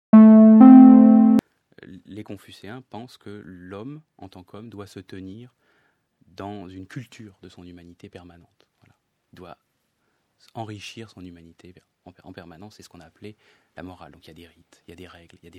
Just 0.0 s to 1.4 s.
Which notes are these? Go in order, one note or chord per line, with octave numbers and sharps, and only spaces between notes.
A3
C4